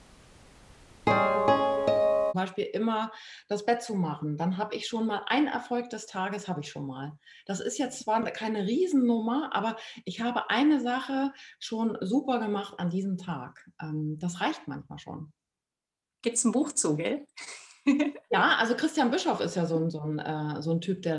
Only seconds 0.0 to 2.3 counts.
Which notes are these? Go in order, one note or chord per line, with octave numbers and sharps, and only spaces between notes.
G3 G#3 G#4 C#5
C#4 G#4
D#5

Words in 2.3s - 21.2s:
Beispiel immer das Bett zu machen. Dann habe ich schon mal einen Erfolg des Tages, habe ich schon mal. Das ist jetzt zwar keine Riesennummer, aber ich habe eine Sache schon super gemacht an diesem Tag. Ähm, das reicht manchmal schon. Gibt es ein Buch zu, gell? Ja, also Christian Bischoff ist ja so ein, so ein, äh, so ein Typ, der